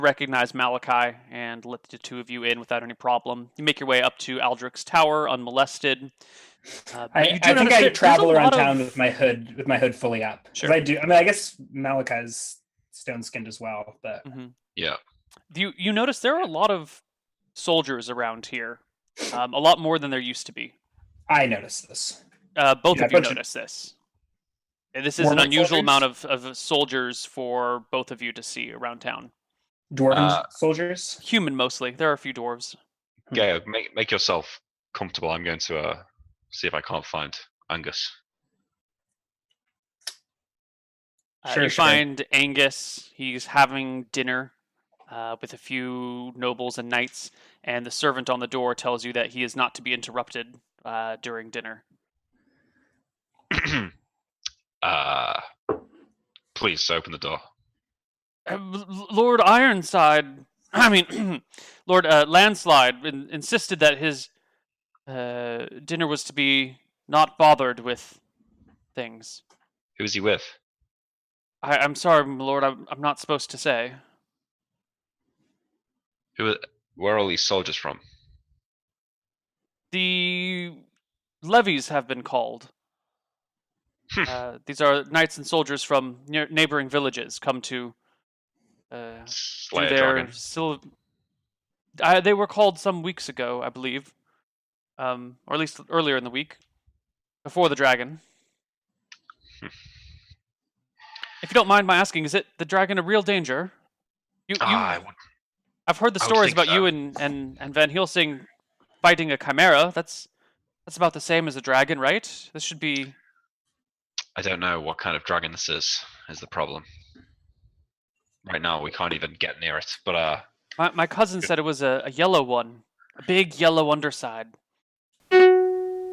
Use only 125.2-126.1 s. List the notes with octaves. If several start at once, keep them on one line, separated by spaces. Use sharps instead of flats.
F#4